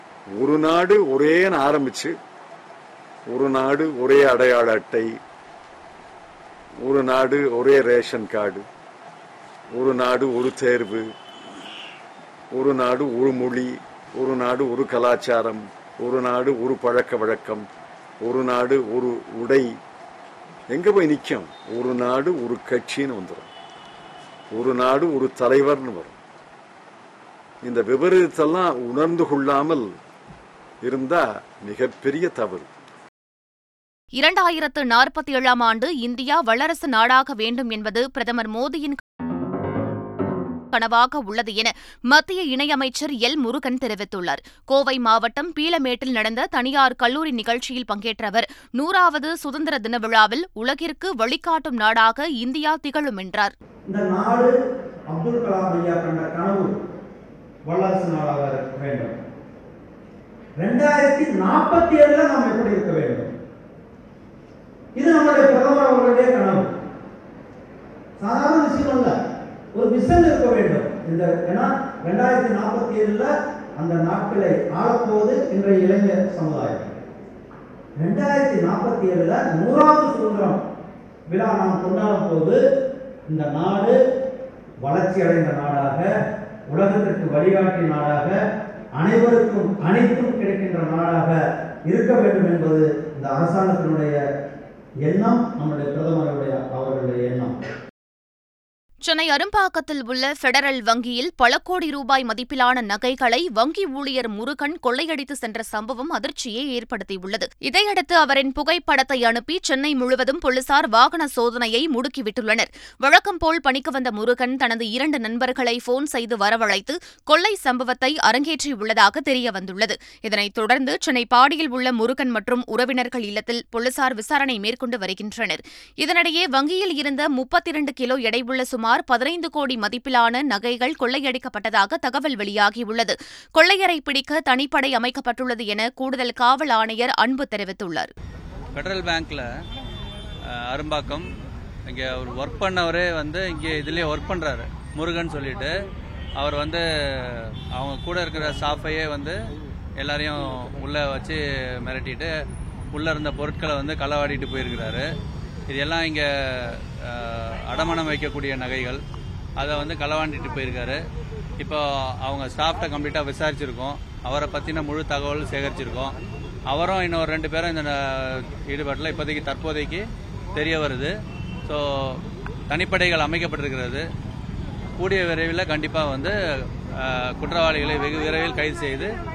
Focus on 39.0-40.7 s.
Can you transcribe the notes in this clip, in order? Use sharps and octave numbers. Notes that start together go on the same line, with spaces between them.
E2
F2
F#1 F#2
G1 G2
G#1 G#2
A1 A2
G#1 G#2
G1 G2
F#1 F#2
F2
E2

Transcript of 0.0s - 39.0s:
ஒரு நாடு ஒரே ஆரம்பிச்சு ஒரு நாடு ஒரே அடையாள அட்டை ஒரு நாடு ஒரே ரேஷன் கார்டு ஒரு நாடு ஒரு தேர்வு ஒரு நாடு ஒரு மொழி ஒரு நாடு ஒரு கலாச்சாரம் ஒரு நாடு ஒரு பழக்க வழக்கம் ஒரு நாடு ஒரு உடை. எங்க போய் நிற்கும் ஒரு நாடு ஒரு கட்சின்னு வந்துடும் ஒரு நாடு ஒரு தலைவர்னு வரும். இந்த விபரீதத்தெல்லாம் உணர்ந்து கொள்ளாமல் இருந்தா மிகப்பெரிய தவறு. இரண்டாயிரத்து நாற்பத்தி ஏழாம் ஆண்டு இந்தியா வல்லரசு நாடாக வேண்டும் என்பது பிரதமர் மோடியின்